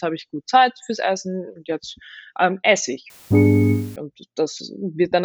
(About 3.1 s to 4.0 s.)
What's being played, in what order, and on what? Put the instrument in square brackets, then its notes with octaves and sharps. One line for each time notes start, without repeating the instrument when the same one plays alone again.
[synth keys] G#2 G3 B3 D4 G#4 C#7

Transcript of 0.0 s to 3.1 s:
habe ich gut Zeit fürs Essen und jetzt ähm, esse ich.